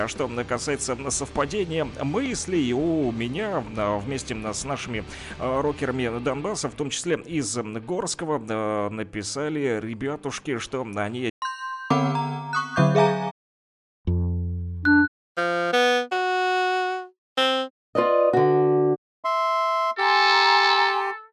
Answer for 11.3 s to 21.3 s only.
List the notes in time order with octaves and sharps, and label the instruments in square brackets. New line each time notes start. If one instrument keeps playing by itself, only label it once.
[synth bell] C6 G6
D3 B3 C4 F#5 A#5 D6
A#5
C#6 D#6 F#6
D3 F#3 E5 D6 G6
G#4 E5 F5 G#5 A#5
[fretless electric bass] F2
[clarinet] D4 [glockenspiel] F#6
[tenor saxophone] F3
B3
F#4
C4
[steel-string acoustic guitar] F4 B4 D5 D#5
D3 F#4
[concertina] E5 C6
[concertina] G4 [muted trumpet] A4 [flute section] G#5 A#5 C6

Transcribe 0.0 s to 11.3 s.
А что касается совпадения мыслей, у меня вместе с нашими Э, рокерами Донбасса, в том числе из Горского, написали ребятушки, что они